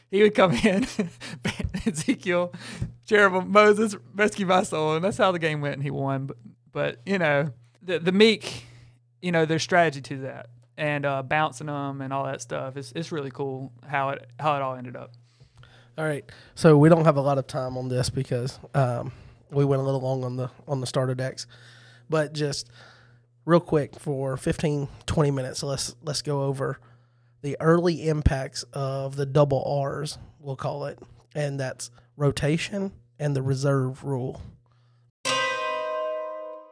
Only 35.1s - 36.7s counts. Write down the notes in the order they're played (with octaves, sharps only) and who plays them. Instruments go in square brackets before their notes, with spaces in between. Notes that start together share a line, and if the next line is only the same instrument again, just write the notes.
[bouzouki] D#4 B4 C5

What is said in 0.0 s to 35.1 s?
He would come in, ban Ezekiel, Cherubim, Moses, rescue my soul. And that's how the game went, and he won. But, but you know, the, the meek, you know, there's strategy to that. And uh, bouncing them and all that stuff. It's, it's really cool how it how it all ended up. All right. So we don't have a lot of time on this because um, we went a little long on the on the starter decks. But just real quick for 15 20 minutes let's let's go over the early impacts of the double R's, we'll call it. And that's rotation and the reserve rule,